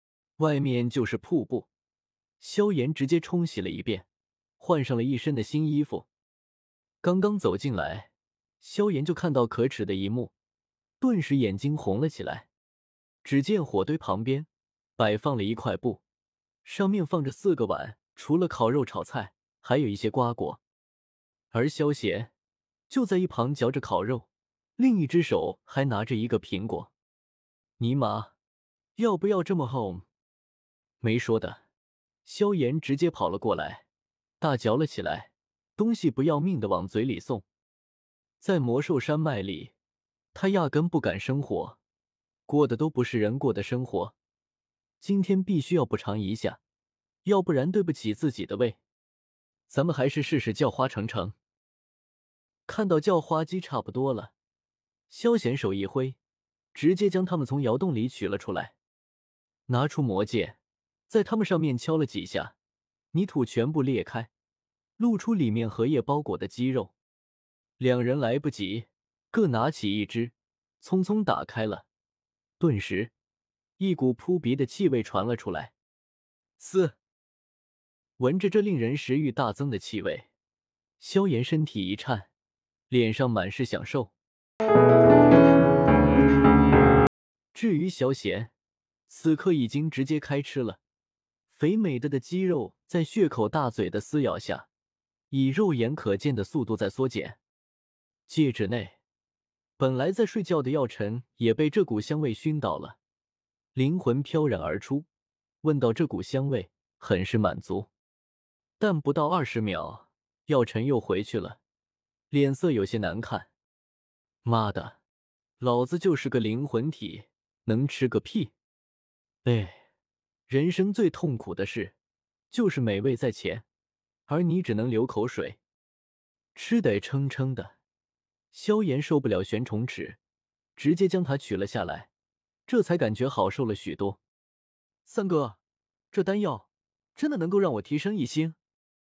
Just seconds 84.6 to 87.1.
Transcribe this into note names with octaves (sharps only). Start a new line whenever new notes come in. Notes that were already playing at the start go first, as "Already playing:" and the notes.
Already playing: A3
G#4
B2
E4
E2
D4
E3 C#4
C#3
D2
C#3
D2
E1